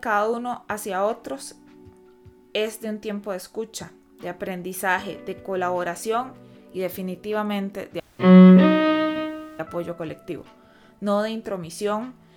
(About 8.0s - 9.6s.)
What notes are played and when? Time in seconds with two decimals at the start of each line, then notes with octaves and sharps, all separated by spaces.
8.20 F#3
8.59 D#4